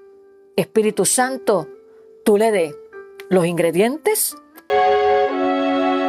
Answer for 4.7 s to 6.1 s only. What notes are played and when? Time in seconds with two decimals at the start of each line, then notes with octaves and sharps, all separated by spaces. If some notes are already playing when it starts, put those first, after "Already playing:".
Already playing: G#4 C#5 F#5
5.31 C#4 F#4 E5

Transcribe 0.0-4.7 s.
Espíritu Santo, tú le des los ingredientes